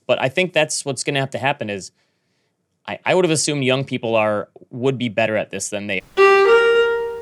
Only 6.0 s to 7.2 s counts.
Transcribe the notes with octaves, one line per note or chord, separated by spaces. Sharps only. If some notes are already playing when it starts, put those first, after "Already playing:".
G4
A#4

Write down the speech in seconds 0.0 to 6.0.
But I think that's what's going to have to happen is I, I would have assumed young people are would be better at this than they